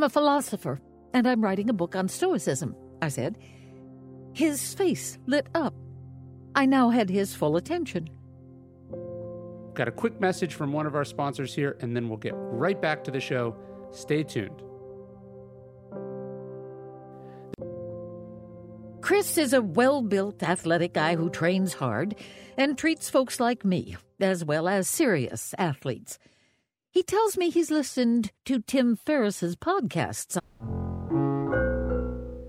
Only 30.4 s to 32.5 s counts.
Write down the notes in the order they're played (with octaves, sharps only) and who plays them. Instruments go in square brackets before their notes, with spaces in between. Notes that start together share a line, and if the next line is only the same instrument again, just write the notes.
[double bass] F1
[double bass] C#3 [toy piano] E4
[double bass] B1 [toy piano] G4 C5 C#5
[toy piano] B4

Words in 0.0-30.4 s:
a philosopher, and I'm writing a book on Stoicism, I said. His face lit up. I now had his full attention. Got a quick message from one of our sponsors here, and then we'll get right back to the show. Stay tuned. Chris is a well built, athletic guy who trains hard and treats folks like me, as well as serious athletes. He tells me he's listened to Tim Ferriss's podcasts